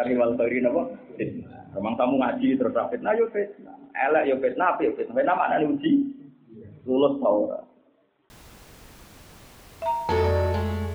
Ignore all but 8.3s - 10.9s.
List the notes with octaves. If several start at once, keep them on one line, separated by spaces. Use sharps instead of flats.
E5 A#5
F2 F#3 G#3 A4
D5
G#3 A3